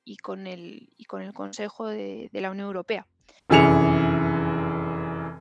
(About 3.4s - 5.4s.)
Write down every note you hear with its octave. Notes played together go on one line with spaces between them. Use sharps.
F1 F#2 E3 G#4 C#7 F7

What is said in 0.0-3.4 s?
con el, con el Consejo de, la Unión Europea.